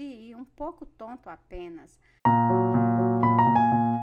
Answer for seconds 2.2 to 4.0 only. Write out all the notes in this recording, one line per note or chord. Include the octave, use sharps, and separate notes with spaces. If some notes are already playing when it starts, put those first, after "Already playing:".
A#2 A#5
F#3
A#2
F#3
A#2 B5
A#5
A#2
G#5
A#2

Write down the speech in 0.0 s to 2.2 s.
ir, um pouco tonto apenas.